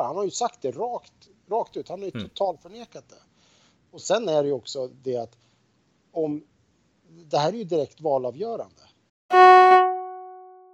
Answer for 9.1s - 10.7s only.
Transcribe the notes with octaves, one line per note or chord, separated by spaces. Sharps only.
F#4